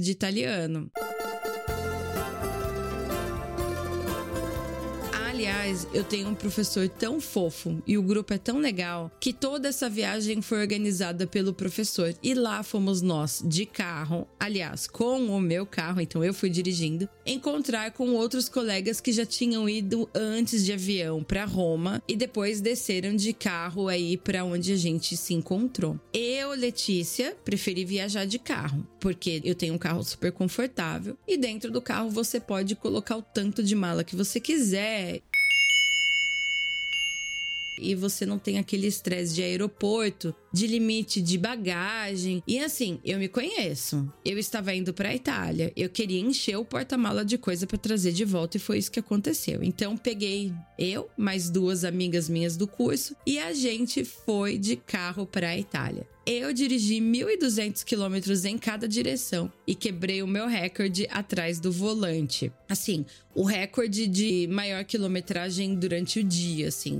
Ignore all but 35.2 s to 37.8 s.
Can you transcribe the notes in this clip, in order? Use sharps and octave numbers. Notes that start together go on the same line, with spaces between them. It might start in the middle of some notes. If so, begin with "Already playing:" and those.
C#7
F7
F#7
F7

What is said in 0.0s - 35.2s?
de italiano. Aliás, eu tenho um professor tão fofo e o grupo é tão legal que toda essa viagem foi organizada pelo professor. E lá fomos nós, de carro, aliás, com o meu carro, então eu fui dirigindo, encontrar com outros colegas que já tinham ido antes de avião para Roma e depois desceram de carro aí para onde a gente se encontrou. Eu, Letícia, preferi viajar de carro, porque eu tenho um carro super confortável e dentro do carro você pode colocar o tanto de mala que você quiser